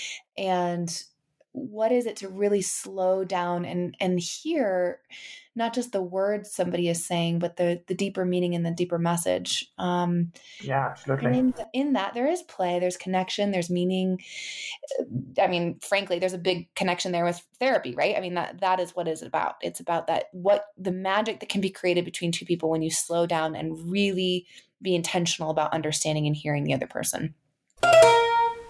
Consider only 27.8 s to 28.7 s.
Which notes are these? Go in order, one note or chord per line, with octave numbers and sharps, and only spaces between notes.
F5
E5
A#4